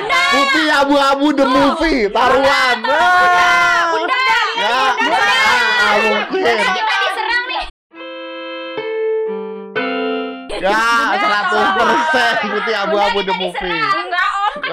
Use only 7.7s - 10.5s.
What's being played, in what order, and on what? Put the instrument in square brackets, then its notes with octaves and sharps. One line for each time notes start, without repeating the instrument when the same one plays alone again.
[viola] E4 C5
[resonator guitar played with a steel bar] A4
[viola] G3
[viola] C4 F5 [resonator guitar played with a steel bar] A4 B4